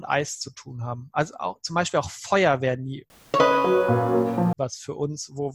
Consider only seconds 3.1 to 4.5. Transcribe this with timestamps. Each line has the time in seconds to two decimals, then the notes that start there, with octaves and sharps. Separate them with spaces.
3.34 C#5
3.39 C#4 B4 D#5
3.64 F#3
3.88 A#2
4.14 A#3
4.38 F3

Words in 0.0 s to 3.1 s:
Eis zu tun haben. Also auch zum Beispiel auch Feuer wäre nie